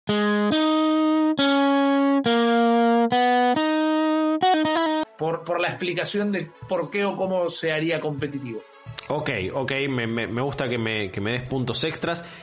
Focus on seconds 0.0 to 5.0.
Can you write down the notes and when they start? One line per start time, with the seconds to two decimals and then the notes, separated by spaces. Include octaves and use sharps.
0.09 G#3
0.52 D#4
1.39 C#4
2.26 A#3
3.12 B3
3.56 D#4
4.43 F#4
4.54 D#4
4.65 D#4
4.76 E4
4.86 D#4